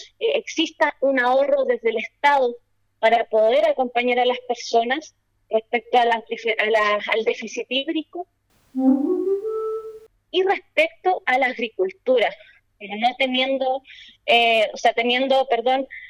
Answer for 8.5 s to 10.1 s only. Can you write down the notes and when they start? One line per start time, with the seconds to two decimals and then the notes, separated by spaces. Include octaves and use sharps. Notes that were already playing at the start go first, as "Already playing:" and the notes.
8.75 C4
8.88 D4
9.00 D#4
9.07 F#4
9.25 G4
9.43 A4